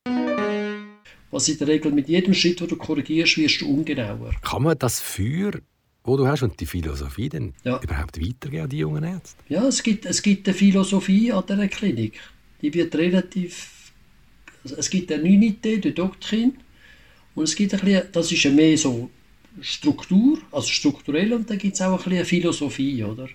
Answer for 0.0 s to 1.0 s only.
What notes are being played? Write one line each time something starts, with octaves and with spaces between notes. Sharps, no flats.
B3
D#4
D5
G#3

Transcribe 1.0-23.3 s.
was in der Regel mit jedem Schritt, den du korrigierst, wirst du ungenauer. Kann man das Feuer wo du hast und die Philosophie dann ja. überhaupt weitergeben an die jungen Ärzte? Ja, es gibt, es gibt eine Philosophie an dieser Klinik. Die wird relativ... Also es gibt eine Unität, eine Doktrin und es gibt ein bisschen, das ist mehr so Struktur, also strukturell und dann gibt es auch ein bisschen eine Philosophie, oder?